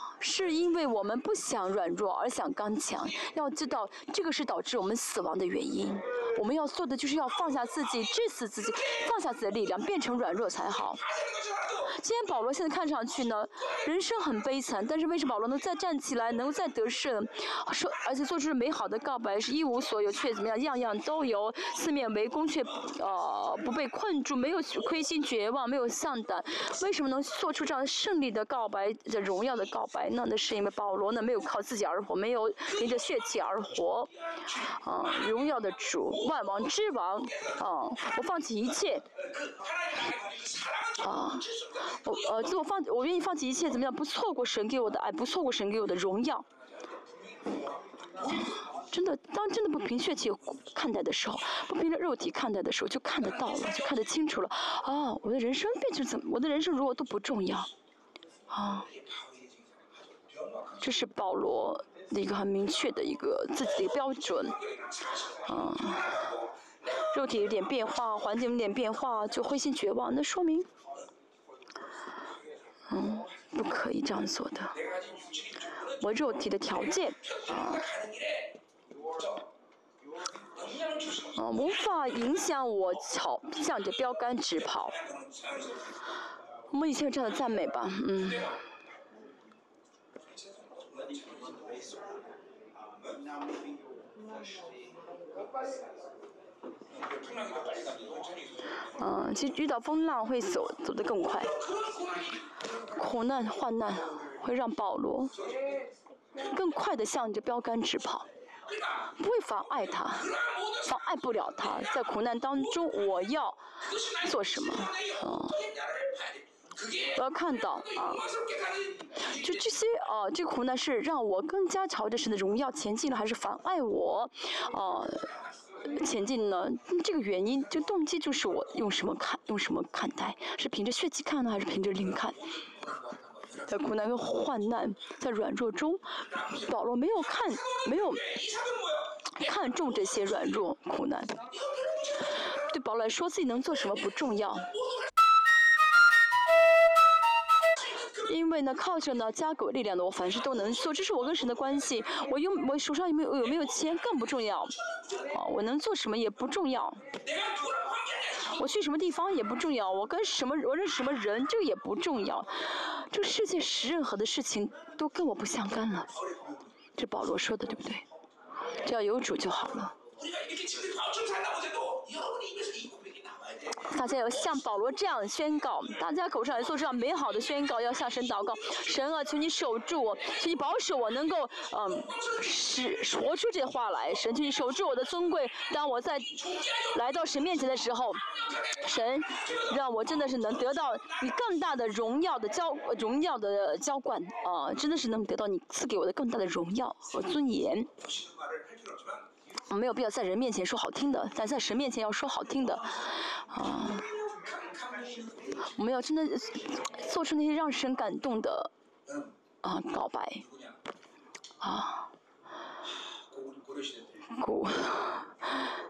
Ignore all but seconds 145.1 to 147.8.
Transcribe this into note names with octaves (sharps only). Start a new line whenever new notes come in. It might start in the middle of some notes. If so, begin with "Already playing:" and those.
E6
A#6
D#6
F6
A#6
B5
E5
E6
A#5
E6
E5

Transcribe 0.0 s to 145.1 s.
是因为我们不想软弱而想刚强。要知道，这个是导致我们死亡的原因。我们要做的就是要放下自己，致死自己，放下自己的力量，变成软弱才好。今天保罗现在看上去呢，人生很悲惨，但是为什么保罗能再站起来，能够再得胜，说而且做出美好的告白，是一无所有却怎么样，样样都有，四面围攻却呃不被困住，没有亏心绝望，没有丧胆，为什么能做出这样胜利的告白的荣耀的告白呢？那是因为保罗呢没有靠自己而活，没有凭着血气而活，啊，荣耀的主，万王之王，啊，我放弃一切，啊。我呃，自我放，我愿意放弃一切，怎么样？不错过神给我的爱，不错过神给我的荣耀。真的，当真的不凭血气看待的时候，不凭着肉体看待的时候，就看得到了，就看得清楚了。啊，我的人生变成怎么？我的人生如果都不重要，啊，这是保罗的一个很明确的一个自己的标准。啊，肉体有点变化，环境有点变化，就灰心绝望，那说明。嗯，不可以这样做的。我肉体的条件啊，啊，无法影响我朝向着标杆直跑。我们以前有这样的赞美吧，嗯，其实遇到风浪会走走得更快，苦难患难会让保罗更快的向着标杆直跑，不会妨碍他，妨碍不了他，在苦难当中我要做什么，嗯。我要看到啊，就这些啊，这个苦难是让我更加朝着神的荣耀前进了，还是妨碍我啊前进呢？这个原因，就动机就是我用什么看，用什么看待？是凭着血气看呢，还是凭着灵看？在苦难跟患难，在软弱中，保罗没有看，没有看重这些软弱苦难。对保罗来说，自己能做什么不重要。